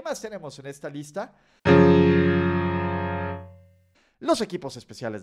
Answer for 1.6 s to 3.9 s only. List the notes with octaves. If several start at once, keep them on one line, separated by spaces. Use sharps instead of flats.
F#2 C#3 F3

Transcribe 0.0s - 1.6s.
más tenemos en esta lista?